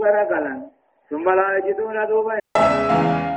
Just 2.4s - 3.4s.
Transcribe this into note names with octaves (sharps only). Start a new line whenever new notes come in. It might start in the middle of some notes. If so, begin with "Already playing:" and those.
E2 C#3 E3 G#3 E5
E2 C#3 E3 G#3 F5